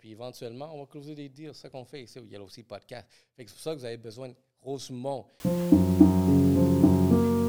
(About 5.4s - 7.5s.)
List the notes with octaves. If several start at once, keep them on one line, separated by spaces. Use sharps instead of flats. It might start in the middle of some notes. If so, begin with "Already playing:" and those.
F3
F#2
F#2
C#3
F3
F#2
A#3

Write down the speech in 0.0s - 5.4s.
Puis éventuellement, on va closer des deals, c'est ça qu'on fait ici au Yellow Sea Podcast. c'est pour ça que vous avez besoin Rosemont.